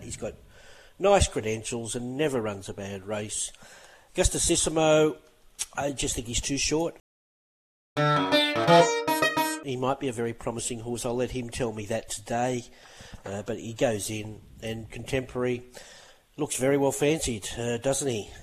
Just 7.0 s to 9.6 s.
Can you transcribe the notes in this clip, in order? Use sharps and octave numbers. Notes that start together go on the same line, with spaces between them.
D3
F#2
D4
A2
E3
A#4
D#4
D#5
D#4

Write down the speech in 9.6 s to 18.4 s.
He might be a very promising horse. I'll let him tell me that today. Uh, but he goes in, and Contemporary looks very well fancied, uh, doesn't he?